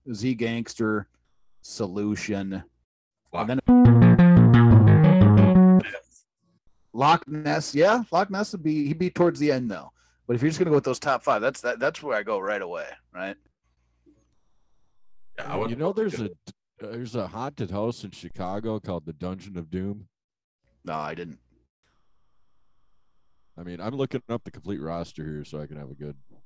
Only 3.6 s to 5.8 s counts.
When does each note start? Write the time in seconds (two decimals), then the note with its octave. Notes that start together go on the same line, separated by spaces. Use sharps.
3.68 B3
3.85 A#2
4.02 F3
4.19 F3
4.36 A#2
4.53 A#2
4.70 G#2
4.87 D#3
5.04 F#3
5.21 G#2
5.37 F#3
5.55 F#3